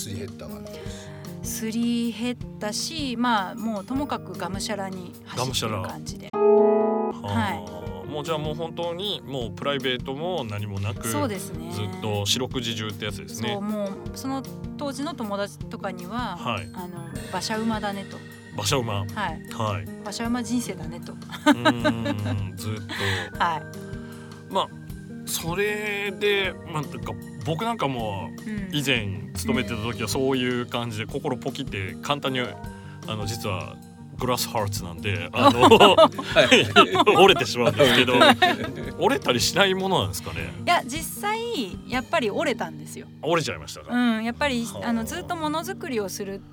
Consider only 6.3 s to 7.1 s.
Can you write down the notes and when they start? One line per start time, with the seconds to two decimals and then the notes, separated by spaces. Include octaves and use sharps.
6.33 A3 G#4
6.57 B2
6.80 B2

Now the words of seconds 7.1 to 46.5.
はい。もうじゃあもう本当にもうプライベートも何もなくそうですね。ずっと四六時中ってやつですね。そうもうその当時の友達とかには、はい、あの馬車馬だねと馬車馬。はい。はい。馬車馬人生だねと。うんずっと。はい。まあそれでまあなんか僕なんかもうん。以前勤めてた時はそういう感じで心ポキって簡単にあの実はグラスハーツなんであのはい。折れてしまうんですけど折れたりしないものなんですかね？いや実際やっぱり折れたんですよ。折れちゃいましたか、うん、やっぱりはあ。あのずっとものづくりをするっ